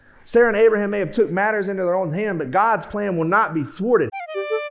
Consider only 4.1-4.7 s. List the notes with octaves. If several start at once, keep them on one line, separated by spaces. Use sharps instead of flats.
G5
F5
D#5
G4 D5
A4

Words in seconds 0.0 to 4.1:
Sarah and Abraham may have took matters into their own hand, but God's plan will not be thwarted.